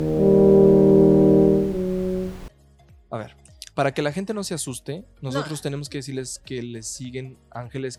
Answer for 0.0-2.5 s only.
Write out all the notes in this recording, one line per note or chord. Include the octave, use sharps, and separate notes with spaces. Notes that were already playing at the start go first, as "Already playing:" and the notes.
Already playing: D#2 D#3
G3
F#3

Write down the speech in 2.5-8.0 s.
A ver, para que la gente no se asuste, nosotros tenemos que decirles que les siguen ángeles